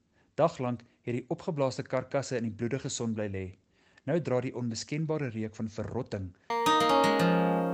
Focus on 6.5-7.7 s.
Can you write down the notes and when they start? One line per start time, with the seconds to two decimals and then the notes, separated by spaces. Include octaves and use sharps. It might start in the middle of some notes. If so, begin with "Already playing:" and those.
Already playing: A#3
6.66 D#4
6.80 A#3
6.89 C#4
7.04 G#3
7.19 F3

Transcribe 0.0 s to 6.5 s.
Daglank het die opgeblaaste karkasse in die bloedige son bly lê. Nou dra die onbeskenbare reuk van verrotting